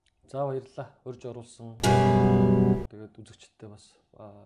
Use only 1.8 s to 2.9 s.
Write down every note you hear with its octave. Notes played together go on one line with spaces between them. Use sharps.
F#2 B2 G3 G#4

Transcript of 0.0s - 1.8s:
За баярлалаа. Урьж оруулсан.